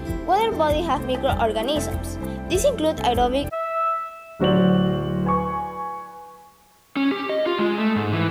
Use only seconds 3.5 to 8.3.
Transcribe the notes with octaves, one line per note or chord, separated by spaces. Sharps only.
E5
D1 F#3 F#4 C5 D5 F#7
B4 G#5 C#6
C#4
G4
D#5
F4
G#3
A3
G#2
E3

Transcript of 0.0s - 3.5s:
Water bodies have microorganisms. These include aerobic